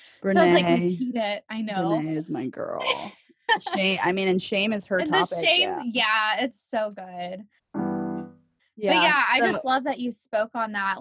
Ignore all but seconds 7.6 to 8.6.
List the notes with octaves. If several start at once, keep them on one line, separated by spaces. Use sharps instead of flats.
G2 E3 G3 B3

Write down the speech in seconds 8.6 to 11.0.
Yeah, but yeah, I just love that you spoke on that.